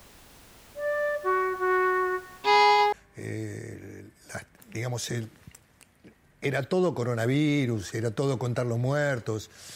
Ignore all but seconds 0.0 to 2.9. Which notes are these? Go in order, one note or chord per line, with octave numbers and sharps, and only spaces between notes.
D5
F#4
F#4
G#4 B5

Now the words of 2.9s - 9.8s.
eh, la- digamos, el- era todo coronavirus, era todo contar los muertos,